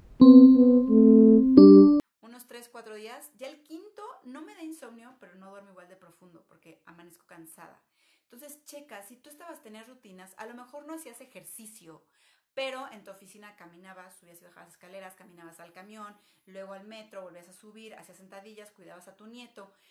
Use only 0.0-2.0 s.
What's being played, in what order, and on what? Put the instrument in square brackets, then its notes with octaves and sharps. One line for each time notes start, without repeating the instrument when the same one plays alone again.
[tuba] B3 [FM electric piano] C4
[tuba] B3
A3
[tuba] G3 [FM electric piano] D4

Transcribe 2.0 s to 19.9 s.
unos 3, 4 días, ya el quinto no me da insomnio, pero no duermo igual de profundo porque amanezco cansada. Entonces, checa, si tú estabas, tenías rutinas, a lo mejor no hacías ejercicio, pero en tu oficina caminabas, subías y bajabas escaleras, caminabas al camión, luego al metro, volvías a subir, hacías sentadillas, cuidabas a tu nieto,